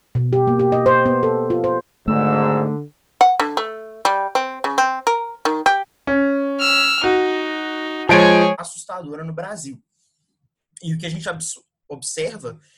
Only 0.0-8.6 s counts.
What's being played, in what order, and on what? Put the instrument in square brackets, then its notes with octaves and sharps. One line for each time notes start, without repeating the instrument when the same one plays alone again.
[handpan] B2
G4
A#3
G4
D#5
C5
B3
A4
F4
C5
[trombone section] G#1 G#2 [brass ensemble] D3 [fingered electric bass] A3 [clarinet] E6
[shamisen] F#5
D3
A3
G3
C4
C#3
C4
A#4
D#3
G4
[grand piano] C#4
[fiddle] E6 F6
[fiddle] D#4 [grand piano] F#4
[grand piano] F3 G#3 D7 [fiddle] G#4 C#5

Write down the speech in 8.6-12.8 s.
assustadora no Brasil. E o que a gente observa